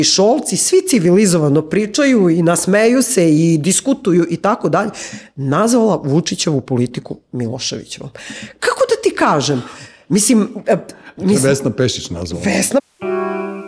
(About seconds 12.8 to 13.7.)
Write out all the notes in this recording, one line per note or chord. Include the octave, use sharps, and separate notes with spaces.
G3 E4 F#4